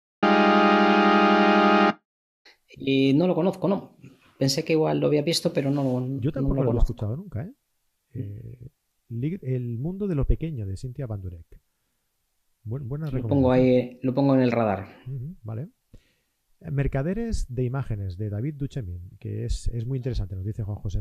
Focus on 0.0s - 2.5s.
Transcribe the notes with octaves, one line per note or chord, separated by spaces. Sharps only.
G3 G#3 D#4 F4